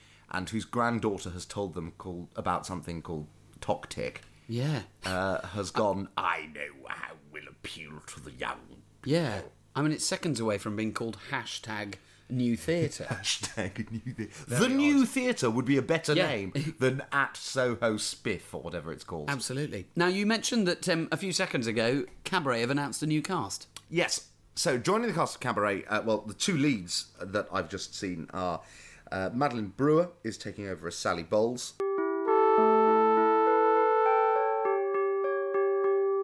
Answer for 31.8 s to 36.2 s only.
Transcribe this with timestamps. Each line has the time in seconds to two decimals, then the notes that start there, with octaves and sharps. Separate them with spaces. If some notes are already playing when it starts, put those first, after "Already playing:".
Already playing: G4
31.98 E4
32.28 G4 A4
32.58 A3
32.88 E4
33.17 E4
33.47 B4
33.77 B4
34.06 G5
34.36 C#5
34.65 G4
34.94 G4
35.24 C#5
35.54 G4
35.84 G4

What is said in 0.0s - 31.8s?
and whose granddaughter has told them called about something called Toctic. yeah. Uh, has gone. I know how will appeal to the young. Yeah. I mean, it's seconds away from being called hashtag new theatre. Hashtag new theatre. The new theatre would be a better Yeah. name than at Soho Spiff or whatever it's called. Absolutely. Now, you mentioned that um, a few seconds ago, Cabaret have announced a new cast. Yes. So joining the cast of Cabaret, uh, well, the two leads that I've just seen are uh, Madeline Brewer is taking over as Sally Bowles.